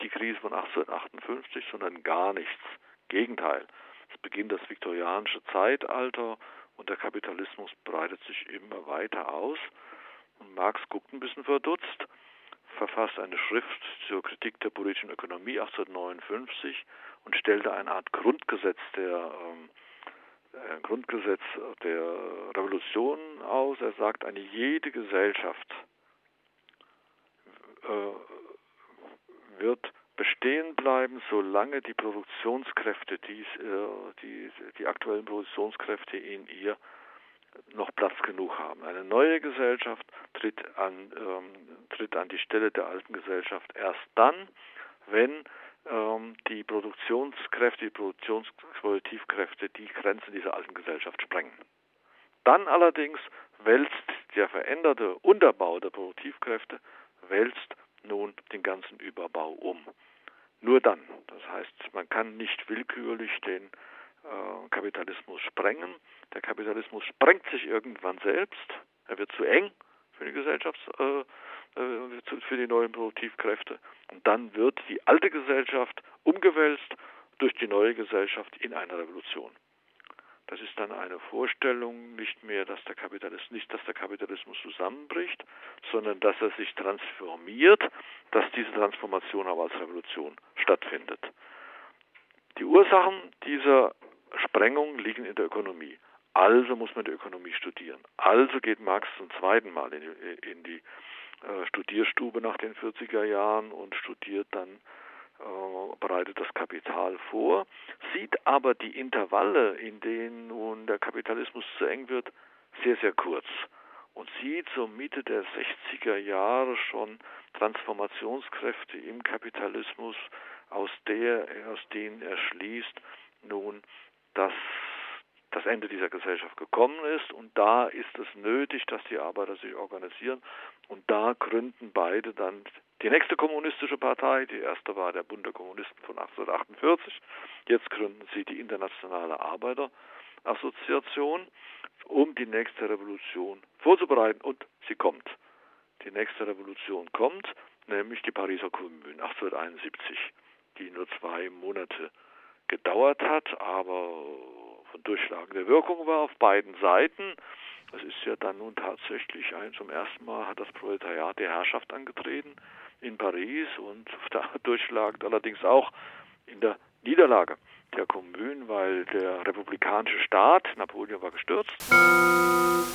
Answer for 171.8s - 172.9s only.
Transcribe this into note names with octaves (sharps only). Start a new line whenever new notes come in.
F3 B3 F6 C#7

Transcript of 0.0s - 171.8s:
die Krise von 1858, sondern gar nichts. Gegenteil. Es beginnt das viktorianische Zeitalter und der Kapitalismus breitet sich immer weiter aus. Und Marx guckt ein bisschen verdutzt, verfasst eine Schrift zur Kritik der politischen Ökonomie 1859 und stellte eine Art Grundgesetz der ähm, Grundgesetz der Revolution aus. Er sagt, eine jede Gesellschaft äh, wird bestehen bleiben, solange die Produktionskräfte, die, äh, die, die aktuellen Produktionskräfte in ihr noch Platz genug haben. Eine neue Gesellschaft tritt an, ähm, tritt an die Stelle der alten Gesellschaft erst dann, wenn ähm, die Produktionskräfte, die Produktionsproduktivkräfte die Grenzen dieser alten Gesellschaft sprengen. Dann allerdings wälzt der veränderte Unterbau der Produktivkräfte wälzt nun den ganzen Überbau um. Nur dann. Das heißt, man kann nicht willkürlich den äh, Kapitalismus sprengen. Der Kapitalismus sprengt sich irgendwann selbst. Er wird zu eng für die Gesellschaft, äh, äh für die neuen Produktivkräfte. Und dann wird die alte Gesellschaft umgewälzt durch die neue Gesellschaft in eine Revolution. Das ist dann eine Vorstellung nicht mehr, dass der Kapitalismus nicht, dass der Kapitalismus zusammenbricht, sondern dass er sich transformiert, dass diese Transformation aber als Revolution stattfindet. Die Ursachen dieser Sprengung liegen in der Ökonomie. Also muss man die Ökonomie studieren. Also geht Marx zum zweiten Mal in die, in die äh, Studierstube nach den 40er Jahren und studiert dann äh, bereitet das Kapital vor, sieht aber die Intervalle, in denen nun der Kapitalismus zu eng wird, sehr, sehr kurz und sieht so Mitte der 60er Jahre schon Transformationskräfte im Kapitalismus, aus der, aus denen er schließt, nun, dass das Ende dieser Gesellschaft gekommen ist. Und da ist es nötig, dass die Arbeiter sich organisieren. Und da gründen beide dann die nächste kommunistische Partei, die erste war der Bund der Kommunisten von 1848, jetzt gründen sie die Internationale Arbeiterassoziation, um die nächste Revolution vorzubereiten. Und sie kommt. Die nächste Revolution kommt, nämlich die Pariser Kommune 1871, die nur zwei Monate gedauert hat, aber von durchschlagender Wirkung war auf beiden Seiten. Es ist ja dann nun tatsächlich ein, zum ersten Mal hat das Proletariat die Herrschaft angetreten in Paris und durchschlagend allerdings auch in der Niederlage der Kommune, weil der republikanische Staat, Napoleon war gestürzt,